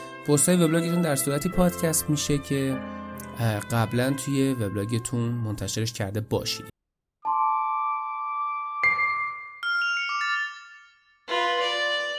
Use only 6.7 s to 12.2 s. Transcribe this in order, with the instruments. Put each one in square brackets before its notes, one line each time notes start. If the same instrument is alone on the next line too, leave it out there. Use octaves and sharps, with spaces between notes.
[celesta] A5 C6 [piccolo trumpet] D6
[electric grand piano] C7
[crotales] F6
F7
C#7
D6
A6
[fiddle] F4 B4
D5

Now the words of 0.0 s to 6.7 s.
پستای وبلاگتون در صورتی پادکست میشه که قبلا توی وبلاگتون منتشرش کرده باشید.